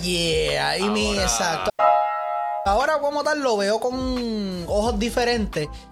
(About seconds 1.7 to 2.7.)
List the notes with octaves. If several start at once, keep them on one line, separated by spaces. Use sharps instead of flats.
D#5 F5 G#5 B5 D#6 E6